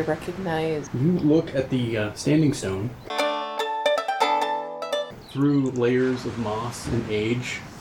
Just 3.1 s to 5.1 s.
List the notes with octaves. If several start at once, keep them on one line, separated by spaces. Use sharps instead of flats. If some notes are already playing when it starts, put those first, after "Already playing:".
Already playing: D3 A3
D4 D5
A4 A5
D5
E5
G5
E3 B3 D4 A4 A5
A4 A5
E5
D5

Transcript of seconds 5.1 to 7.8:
through layers of moss and age.